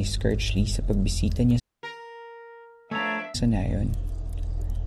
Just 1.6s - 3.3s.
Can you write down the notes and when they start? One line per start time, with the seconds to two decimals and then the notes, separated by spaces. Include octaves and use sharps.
1.83 A#4
2.91 F3 A3 B3 D4 A4 C#5 E5 A#5